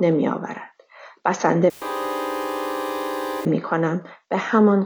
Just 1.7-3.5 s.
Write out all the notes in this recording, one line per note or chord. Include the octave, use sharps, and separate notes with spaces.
D4 D#4 G4 G#4 B4 C5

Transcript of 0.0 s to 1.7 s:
نمی آورد. بسنده